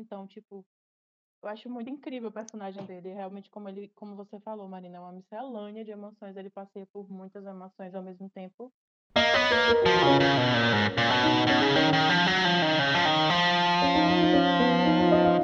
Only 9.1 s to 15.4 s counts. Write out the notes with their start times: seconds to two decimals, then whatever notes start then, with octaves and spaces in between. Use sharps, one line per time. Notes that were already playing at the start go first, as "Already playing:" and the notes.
9.16 A#3 D#5
9.34 B3 C#5
9.51 A#3 B4
9.68 A#4
9.82 F3 F#4
9.95 F4
10.02 C#3 C#4
10.20 C#3
10.38 B2
10.54 A#2
10.73 G#2
10.98 A#2
11.10 B2
11.23 D#4
11.47 B2 C#4
11.61 C#3
11.76 D#3 C#4
11.93 D#3
12.09 F3
12.27 F#3
12.45 F3
12.62 D#3
12.79 C#3
12.95 F3
13.05 D#3
13.30 F3
13.82 C#4
13.95 D#4
14.08 F4
14.21 D#4
14.33 C#4
14.59 B3
14.85 D#4
14.99 F4
15.12 D#5
15.24 F5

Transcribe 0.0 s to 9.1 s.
Então, tipo, eu acho muito incrível o personagem dele. Realmente, como ele, como você falou, Marina, é uma miscelânea de emoções. Ele passeia por muitas emoções ao mesmo tempo